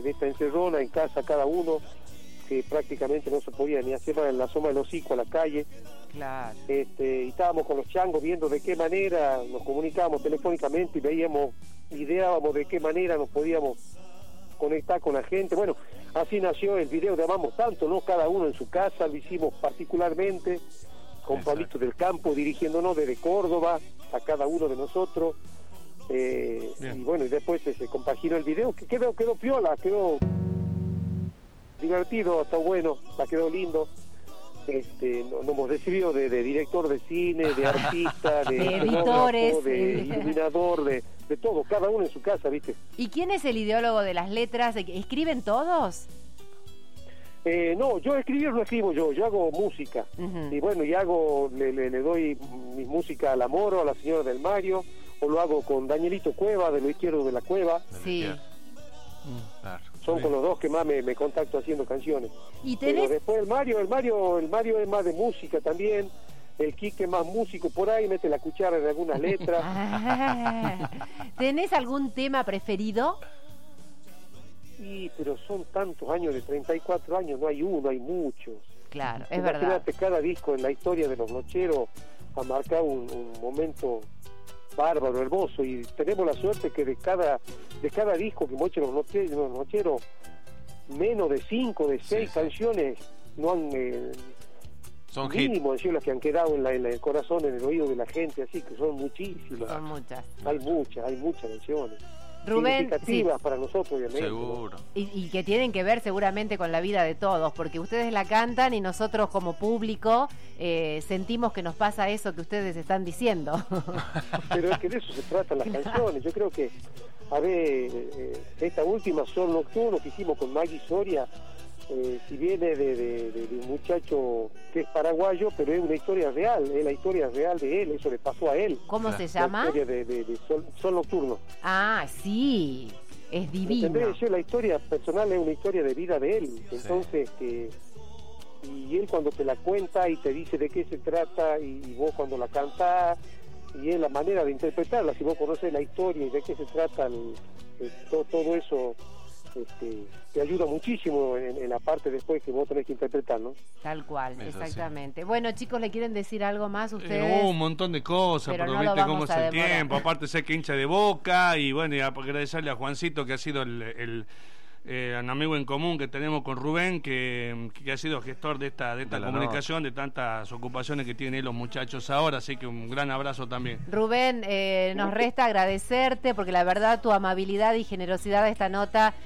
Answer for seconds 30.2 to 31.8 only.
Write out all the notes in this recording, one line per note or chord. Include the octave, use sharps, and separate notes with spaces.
F#2 A#2 E3 F#3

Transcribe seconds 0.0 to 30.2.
de esta encerrona en casa cada uno, que prácticamente no se podía ni hacer más en la soma del hocico a la calle. claro. Este, y estábamos con los changos viendo de qué manera nos comunicábamos telefónicamente y veíamos, ideábamos de qué manera nos podíamos conectar con la gente. Bueno, así nació el video de Amamos Tanto, ¿no? Cada uno en su casa, lo hicimos particularmente con Exacto. Pablito del Campo dirigiéndonos desde Córdoba a cada uno de nosotros. Eh, y bueno, y después se, se compaginó el video, que quedó, quedó piola, quedó